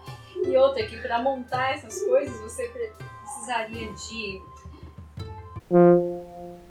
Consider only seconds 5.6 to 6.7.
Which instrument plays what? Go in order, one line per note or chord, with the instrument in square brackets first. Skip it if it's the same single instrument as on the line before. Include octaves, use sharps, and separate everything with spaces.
[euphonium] F3